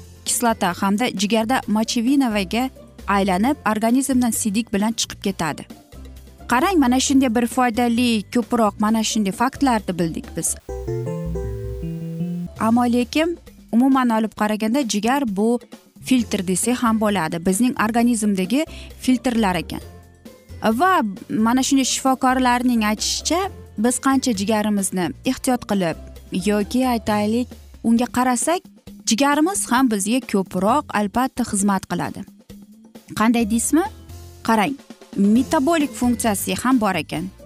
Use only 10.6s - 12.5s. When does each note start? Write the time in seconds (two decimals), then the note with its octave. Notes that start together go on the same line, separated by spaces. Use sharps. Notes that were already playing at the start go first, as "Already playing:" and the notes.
10.69 B1 G4 B4
10.87 B2 F4 A4
11.06 E3 A4 C5
11.25 B1
11.35 G4 B4
11.44 A2
11.64 B1
11.83 E3
12.01 E3
12.20 F3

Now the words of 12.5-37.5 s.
Ammo lekin umuman olib qaraganda jigar bu filtr desak ham bo'ladi bizning organizmdagi filtrlar ekan. Va mana shunday shifokorlarning aytishicha biz qancha jigarimizni ehtiyot qilib yoki aytaylik unga qarasak jigarimiz ham bizga ko'proq albatta xizmat qiladi. Qanday deysizmi? Qarang. Metabolik funksiyasi ham bor ekan.